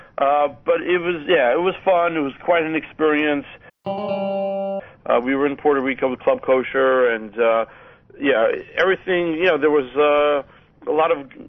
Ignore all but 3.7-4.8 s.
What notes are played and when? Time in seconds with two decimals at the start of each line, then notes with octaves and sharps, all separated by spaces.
3.86 G3
3.98 G#3
4.09 G3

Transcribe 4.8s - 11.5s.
Uh, we were in Puerto Rico with Club Kosher, and uh, yeah, everything. You know, there was uh, a lot of